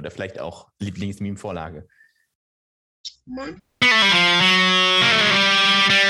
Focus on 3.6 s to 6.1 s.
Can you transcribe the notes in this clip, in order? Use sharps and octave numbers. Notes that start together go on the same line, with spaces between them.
B3
A3
G3
F3
F#3
A#3
A3
G#3
G3
G3